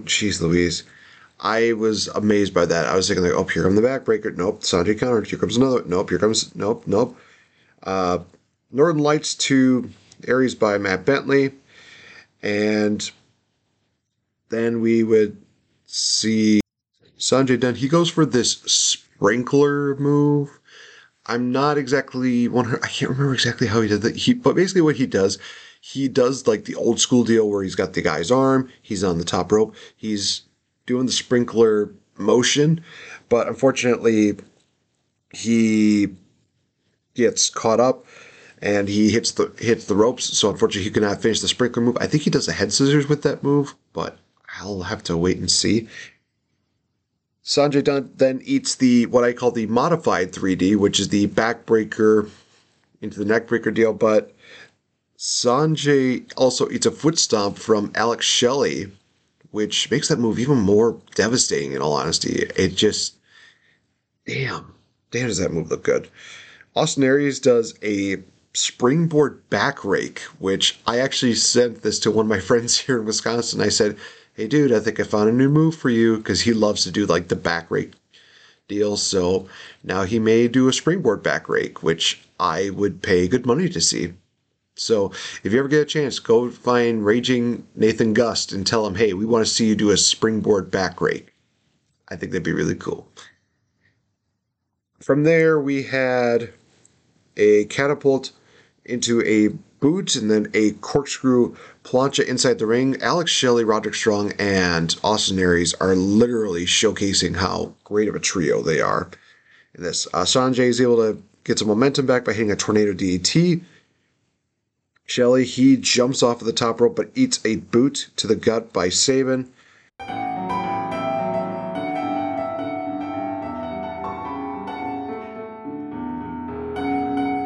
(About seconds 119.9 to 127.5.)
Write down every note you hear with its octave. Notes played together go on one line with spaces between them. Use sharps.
G5
A1 F#5
F#3
G5 B5
A1
A1 E5 G5
F#3
E5
F#3
D3 F#5
E5 G5
G2
F#5
G2
E5
D3 F#5
G2
E5 G5
G2
E2 E5
F#5
G3
F#5 A5
G3
A5 C#6
C#3 G5 B5
G3
F#5 A5
C#3
A3
A3
D3
E2
E2
E1
F#2 F#5
F#2
F#5